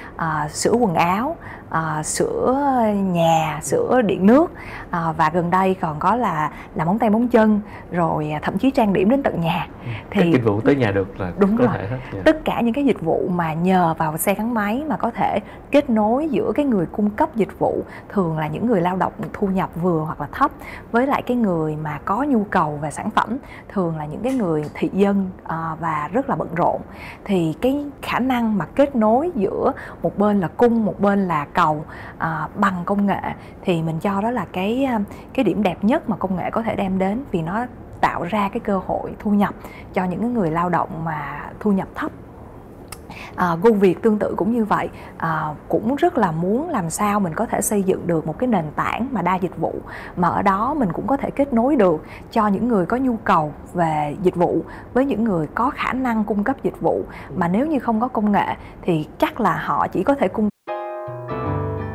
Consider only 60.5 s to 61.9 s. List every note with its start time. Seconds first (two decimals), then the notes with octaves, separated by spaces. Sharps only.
60.67 F4 G4 C5 D#5 G#5 D#6
61.07 B2
61.28 C2 B3 A4 E5 D6 A6
61.43 D2 G2
61.78 A3 G4 A6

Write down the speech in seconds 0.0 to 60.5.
à, sửa quần áo à, sửa nhà sửa điện nước à, và gần đây còn có là làm móng tay móng chân rồi thậm chí trang điểm đến tận nhà thì các dịch vụ tới nhà được là đúng có rồi. thể hết. Yeah. tất cả những cái dịch vụ mà nhờ vào xe gắn máy mà có thể kết nối giữa cái người cung cấp dịch vụ, thường là những người lao động thu nhập vừa hoặc là thấp, với lại cái người mà có nhu cầu về sản phẩm, thường là những cái người thị dân ờ, và rất là bận rộn. Thì cái khả năng mà kết nối giữa một bên là cung, một bên là cầu ờ, bằng công nghệ thì mình cho đó là cái ờ, cái điểm đẹp nhất mà công nghệ có thể đem đến vì nó tạo ra cái cơ hội thu nhập cho những người lao động mà thu nhập thấp à, Go Việt tương tự cũng như vậy. À, cũng rất là muốn làm sao mình có thể xây dựng được một cái nền tảng mà đa dịch vụ mà ở đó mình cũng có thể kết nối được cho những người có nhu cầu về dịch vụ với những người có khả năng cung cấp dịch vụ. Mà nếu như không có công nghệ thì chắc là họ chỉ có thể cung